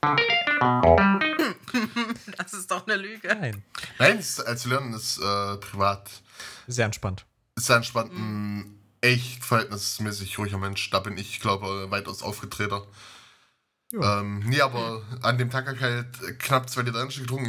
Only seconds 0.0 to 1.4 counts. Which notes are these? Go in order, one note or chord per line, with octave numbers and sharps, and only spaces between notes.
D3
A#4
F5
D4
B2
E2
G3
D#4